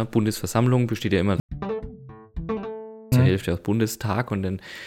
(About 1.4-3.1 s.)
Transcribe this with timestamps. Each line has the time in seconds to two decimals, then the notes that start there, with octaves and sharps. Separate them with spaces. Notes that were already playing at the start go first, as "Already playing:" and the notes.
1.51 D3
1.62 G3
1.69 A3
1.83 C4
1.95 C3
2.09 A2
2.36 E3
2.49 A3
2.57 G3
2.63 A3